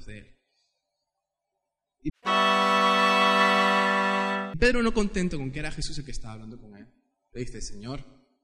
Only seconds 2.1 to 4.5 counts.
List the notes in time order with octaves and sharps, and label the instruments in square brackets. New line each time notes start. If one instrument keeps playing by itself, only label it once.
[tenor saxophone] G3 [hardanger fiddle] B3 A5 [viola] E5 F#5 [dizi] C#6